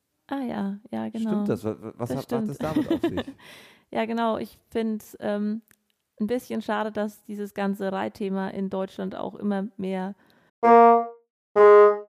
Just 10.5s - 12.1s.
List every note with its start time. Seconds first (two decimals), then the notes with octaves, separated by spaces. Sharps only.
10.63 A#3
11.56 G#3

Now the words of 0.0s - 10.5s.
Ah ja, ja, genau. Stimmt das? Was, das hat, stimmt. hat das damit auf sich? ja, genau. Ich finde es ähm, ein bisschen schade, dass dieses ganze Reitthema in Deutschland auch immer mehr